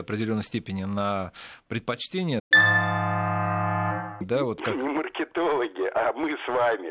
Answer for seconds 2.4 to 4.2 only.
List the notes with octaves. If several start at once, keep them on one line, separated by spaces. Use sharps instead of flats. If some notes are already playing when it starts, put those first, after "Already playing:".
G#2 F3 A6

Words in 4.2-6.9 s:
да, вот как... Маркетологи, а мы с вами,